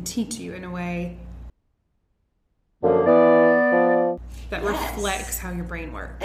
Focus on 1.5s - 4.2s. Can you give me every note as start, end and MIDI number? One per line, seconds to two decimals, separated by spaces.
2.83 3.01 42
2.83 3.04 50
2.83 3.04 53
2.83 3.04 58
3.07 3.54 52
3.07 4.14 59
3.07 4.14 74
3.72 4.11 53